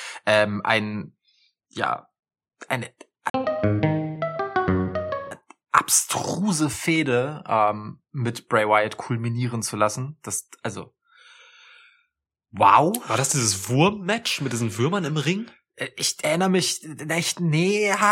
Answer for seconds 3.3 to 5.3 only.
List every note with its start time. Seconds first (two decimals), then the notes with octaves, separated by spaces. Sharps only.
3.34 C4
3.47 D#5
3.63 G#2
3.83 D#3
4.22 E5
4.39 G4
4.56 F#4
4.68 F#2
4.95 D#5
5.12 C#5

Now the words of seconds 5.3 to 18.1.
abstruse Fehde ähm, mit Bray Wyatt kulminieren zu lassen. Das, also, wow. War das dieses Wurm-Match mit diesen Würmern im Ring? Äh, Ich erinnere mich echt, nee,